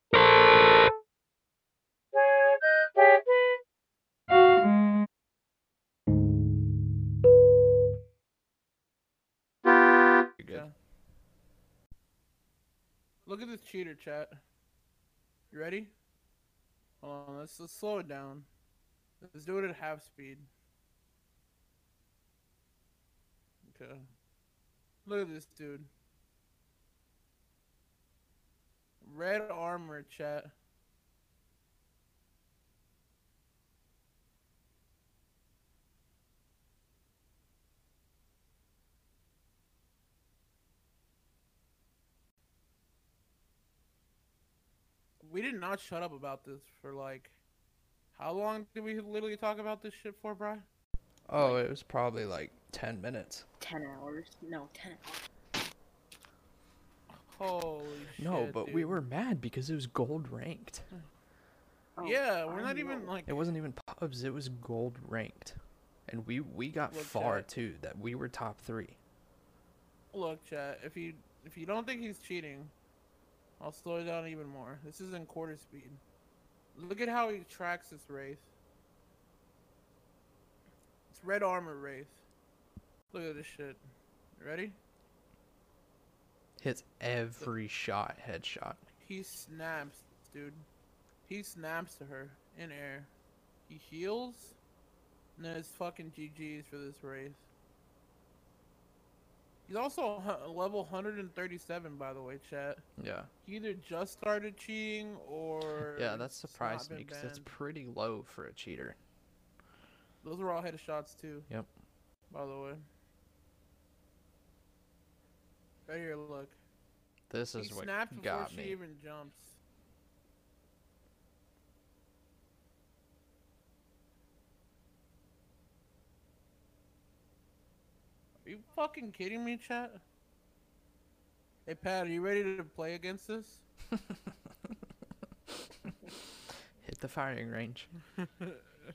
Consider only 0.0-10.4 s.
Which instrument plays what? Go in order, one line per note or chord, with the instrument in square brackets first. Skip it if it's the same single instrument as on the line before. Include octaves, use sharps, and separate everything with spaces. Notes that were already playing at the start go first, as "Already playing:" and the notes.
[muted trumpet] A4 [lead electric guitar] A#4 C5
[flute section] G#4 C#5
D#5 F#6 G6
G4 G#4 C#5 E5
B4
[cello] F#4 F5
G#3
[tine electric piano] D2 G#2 D3
[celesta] B4
[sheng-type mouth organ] B3 F4 G4